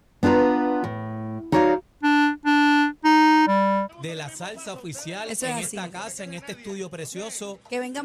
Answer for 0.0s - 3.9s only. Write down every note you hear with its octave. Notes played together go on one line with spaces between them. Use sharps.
B3 D4 F4 B4 A#5
A2
D#4 F#4 A#4 C#5 D5 F5
D4
D4
D#4
G3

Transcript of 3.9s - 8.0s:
de la salsa oficial Eso en así. esta casa, en este estudio precioso. Eh, Que vengan